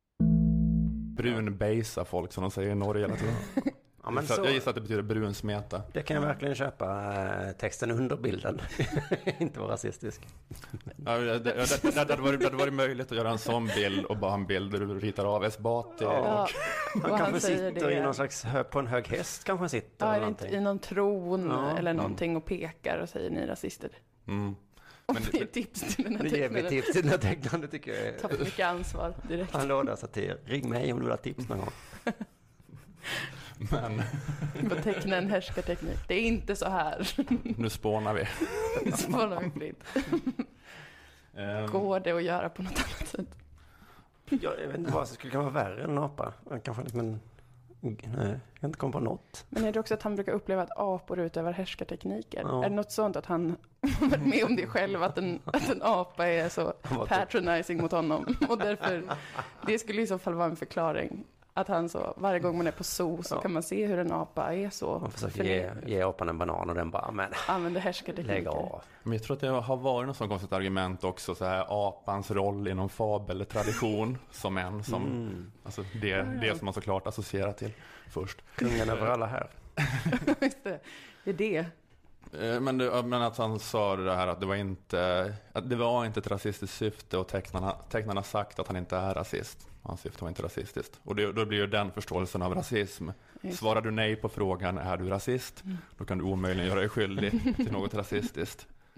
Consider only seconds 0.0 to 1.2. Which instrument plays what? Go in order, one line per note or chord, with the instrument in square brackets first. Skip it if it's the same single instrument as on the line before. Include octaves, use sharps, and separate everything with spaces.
[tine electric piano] B1 E3 A3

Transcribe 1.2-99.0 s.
brunbejsa folk som de säger i Norge hela tiden. Ja, men Så Jag gissar att det betyder brunsmeta. det kan jag verkligen köpa. eh, Texten under bilden. inte vara rasistisk. Ja, det, det, det, det, hade varit, det hade varit möjligt att göra en sån bild och bara en bild där du ritar av Esbati. Ja, Han och kanske sitter i det. någon slags, på en hög häst kanske han sitter. Ja, eller någonting. i någon tron Ja. eller någonting och pekar och säger ni rasister. Mm. Och Men det är det- tips till den här Det ger mig tecknaren. tips till den här tecknaren, det tycker jag Ta är... för mycket ansvar direkt. Han låda satir. Ring mig om du vill ha tips någon gång. Men På teckna en härskarteknik. Det är inte så här. nu spånar vi. Så får de fritt. Ehm, Går det att göra på något annat sätt? Jag, jag vet inte vad som skulle kunna vara värre än en apa. Kanske liksom en... Nej, jag kan inte komma på något. Men är det också att han brukar uppleva att apor utövar härskartekniker? Ja. Är det något sånt att han har varit med om det själv? Att en, att en apa är så var patronizing mot honom? Och därför, det skulle i så fall vara en förklaring. Att han så, varje gång man är på zoo så Ja. kan man se hur en apa är så. Man försöker ge, ge apan en banan och den bara, men Använder härskartekniker. lägg av. Men jag tror att det har varit något sånt konstigt argument också, så här apans roll inom fabeltradition som en som, Mm. alltså det, det som man såklart associerar till först. Kungen över alla här. Just det, det är det. Eh, Men, det, men att han sa det här att det var inte, att det var inte ett rasistiskt syfte och tecknarna, tecknarna sagt att han inte är rasist. Hans syfte var inte rasistiskt. Och det, då blir ju den förståelsen av rasism. Just. Svarar du nej på frågan, är du rasist? Då kan du omöjligen göra dig skyldig till något rasistiskt.